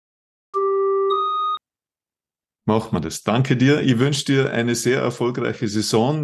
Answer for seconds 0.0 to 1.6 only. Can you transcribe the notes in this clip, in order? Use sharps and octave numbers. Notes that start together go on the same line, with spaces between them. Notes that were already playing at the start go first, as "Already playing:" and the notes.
G4
D#6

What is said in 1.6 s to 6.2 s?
Machen wir das. Danke dir. Ich wünsche dir eine sehr erfolgreiche Saison.